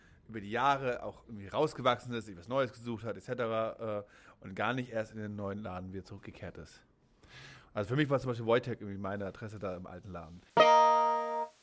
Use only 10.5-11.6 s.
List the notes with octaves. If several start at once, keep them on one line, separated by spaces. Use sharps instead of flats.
A#3 D#5